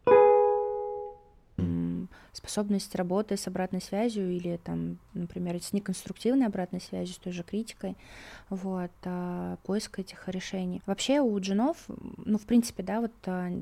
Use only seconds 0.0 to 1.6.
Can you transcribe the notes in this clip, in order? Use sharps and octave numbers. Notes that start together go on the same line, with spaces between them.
G#4 B4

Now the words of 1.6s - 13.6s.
mm-hmm. способность работы с обратной связью или, там, например, с неконструктивной обратной связью, с той же критикой, вот, а, поиск этих решений. Вообще у джинов, ну, в принципе, да, вот а,